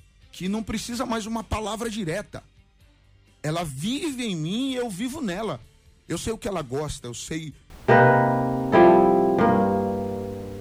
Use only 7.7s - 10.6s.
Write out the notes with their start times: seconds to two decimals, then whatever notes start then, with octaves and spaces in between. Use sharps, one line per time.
7.88 C3 A#3 D#4 B4
8.72 F3 G3 E4 A4
9.38 G2 A#3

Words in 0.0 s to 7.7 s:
que não precisa mais uma palavra direta. Ela vive em mim e eu vivo nela. Eu sei o que ela gosta, eu sei,